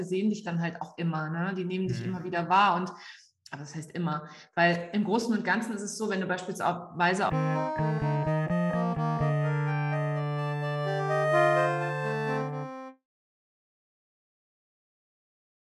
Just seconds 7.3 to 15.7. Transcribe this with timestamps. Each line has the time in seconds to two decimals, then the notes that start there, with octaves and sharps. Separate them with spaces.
7.31 D#3 C4
7.54 D#4
7.79 D#3 A3
8.02 D3 D#4
8.26 D#3 D#5
8.49 F3 D#5
8.72 F3 A#3
8.96 D#3 A#3
9.20 D3 D#5
9.44 A#4
9.67 G5
9.92 D#5
10.15 D5
10.38 A5
10.62 D5
10.86 G4
11.09 D#5
11.33 F4
11.56 C5
11.80 A5
12.04 A3
12.27 C4
12.51 C4